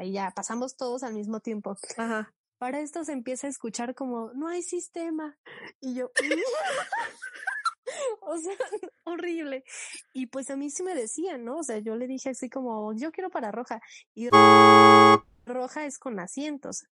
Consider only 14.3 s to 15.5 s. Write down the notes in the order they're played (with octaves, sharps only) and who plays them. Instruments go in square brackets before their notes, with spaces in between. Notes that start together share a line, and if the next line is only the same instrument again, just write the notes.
[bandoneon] A2 G#4 C#6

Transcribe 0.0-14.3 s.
Y ya pasamos todos al mismo tiempo. Ajá. Para esto se empieza a escuchar como, no hay sistema. Y yo, o sea, horrible. Y pues a mí sí me decían, ¿no? O sea, yo le dije así como, yo quiero para roja. Y